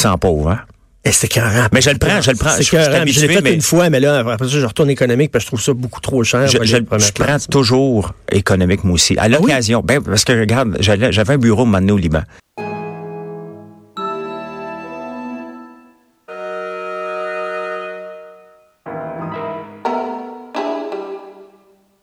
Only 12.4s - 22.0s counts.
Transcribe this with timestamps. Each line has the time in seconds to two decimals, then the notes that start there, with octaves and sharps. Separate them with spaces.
12.58 G#2 E3 G#4 G#5
13.97 D#2 G3 E4 A5 E6
14.83 B3
16.29 F#3 A#4 D#5
18.86 A1 D#2 E4
19.19 G#2 E3 D#6
19.32 A#4 E5 B5
19.85 A3 B3 A#4
20.55 D4 E4 G#4
20.92 G3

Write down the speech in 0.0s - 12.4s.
te sens pauvre, hein? Et c'est carré. Mais je le prends, je le prends. C'est Je- l'ai fait mais- une fois, mais là, après ça, je retourne économique parce que je trouve ça beaucoup trop cher. Je, je- je prends toujours économique, moi aussi. À Ah l'occasion, ben, parce que regarde, j'avais un bureau maintenant au Liban.